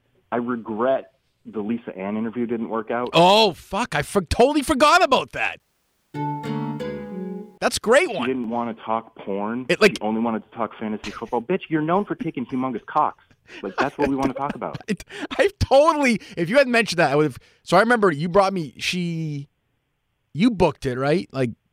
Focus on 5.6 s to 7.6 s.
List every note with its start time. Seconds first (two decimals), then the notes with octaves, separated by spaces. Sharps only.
6.14 D3 F#4 A4
6.43 D3 F#3 A3 A#3
6.80 D2 G#3 G#4 B4
7.12 F#3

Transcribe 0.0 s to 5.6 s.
I regret the Lisa Ann interview didn't work out. Oh fuck! I for- totally forgot about that.